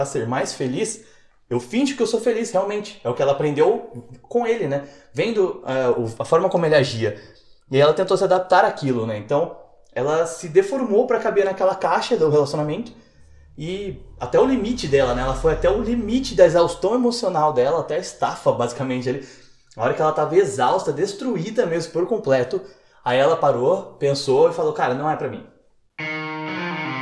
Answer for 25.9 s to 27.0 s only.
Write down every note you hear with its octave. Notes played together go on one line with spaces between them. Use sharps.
D#3
F#3
F3
D#3
C3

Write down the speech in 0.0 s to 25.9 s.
ser mais feliz, eu finjo que eu sou feliz, realmente. É o que ela aprendeu com ele, né? Vendo uh, a forma como ele agia. E aí ela tentou se adaptar àquilo, né? Então, ela se deformou para caber naquela caixa do relacionamento. E até o limite dela, né? Ela foi até o limite da exaustão emocional dela, até a estafa, basicamente. Ali. A hora que ela tava exausta, destruída mesmo por completo, aí ela parou, pensou e falou: Cara, não é para mim